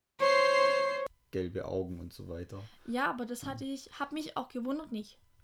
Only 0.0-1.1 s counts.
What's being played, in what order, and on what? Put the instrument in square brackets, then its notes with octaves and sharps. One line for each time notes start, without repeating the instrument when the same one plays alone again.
[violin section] C5 C7 [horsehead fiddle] C#5